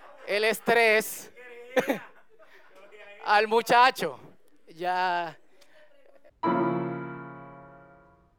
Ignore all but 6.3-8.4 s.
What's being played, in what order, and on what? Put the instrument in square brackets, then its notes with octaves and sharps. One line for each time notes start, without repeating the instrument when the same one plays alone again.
[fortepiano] C#3 F3 A#3 E4 B5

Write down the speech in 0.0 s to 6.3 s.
el estrés al muchacho. Ya.